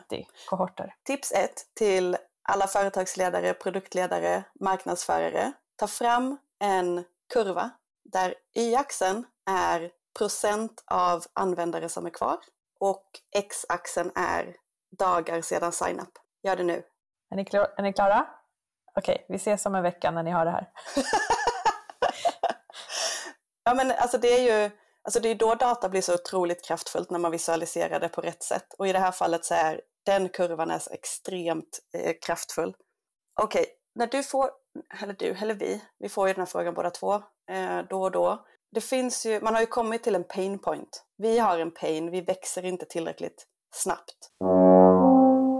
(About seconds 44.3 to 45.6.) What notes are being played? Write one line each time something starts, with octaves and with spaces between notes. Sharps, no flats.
F#2
C4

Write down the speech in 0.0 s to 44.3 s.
30 kohorter. Tips ett till alla företagsledare, produktledare, marknadsförare. Ta fram en kurva där y-axeln är procent av användare som är kvar och x-axeln är dagar sedan sign-up. Gör det nu. Är ni, klar, är ni klara? Okej, vi ses om en vecka när ni har det här. Ja men alltså det är ju alltså det är då data blir så otroligt kraftfullt när man visualiserar det på rätt sätt. Och i det här fallet så är den kurvan är så extremt eh, kraftfull. Okej, när du får, eller du eller vi, vi får ju den här frågan båda två eh, då och då. Det finns ju, man har ju kommit till en pain point. Vi har en pain, vi växer inte tillräckligt snabbt.